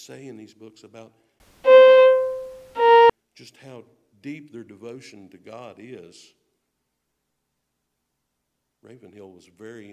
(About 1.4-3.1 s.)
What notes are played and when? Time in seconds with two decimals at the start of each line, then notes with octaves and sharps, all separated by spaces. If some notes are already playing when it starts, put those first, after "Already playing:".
1.66 C5
2.79 A#4